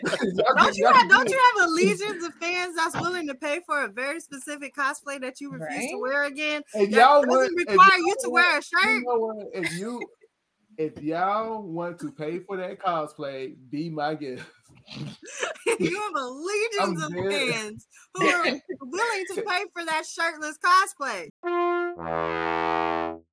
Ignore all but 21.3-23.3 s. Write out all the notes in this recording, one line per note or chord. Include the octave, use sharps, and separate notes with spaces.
F4
E2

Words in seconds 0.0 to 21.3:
Y'all Don't you have don't you have a legions of fans that's willing to pay for a very specific cosplay that you refuse to wear again? If That y'all doesn't want, if require y'all you to want- wear a you shirt. know what? If you if y'all want to pay for that cosplay, be my guest. you have a legions of fans who are willing to pay for that shirtless cosplay.